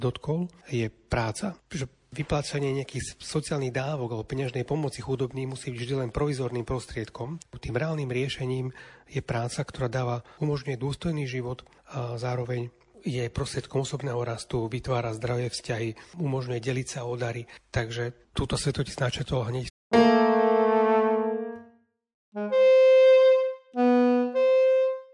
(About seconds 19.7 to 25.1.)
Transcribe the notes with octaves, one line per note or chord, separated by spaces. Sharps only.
A3 A#3
G#3
C5
B3
C5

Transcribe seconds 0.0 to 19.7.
dotkol, je práca. Že Vyplácanie nejakých sociálnych dávok alebo peňažnej pomoci chudobným musí byť vždy len provizorným prostriedkom. Tým reálnym riešením je práca, ktorá dáva, umožňuje dôstojný život a zároveň je prostriedkom osobného rastu, vytvára zdravé vzťahy, umožňuje deliť sa o dary. Takže túto svetotic načetol hneď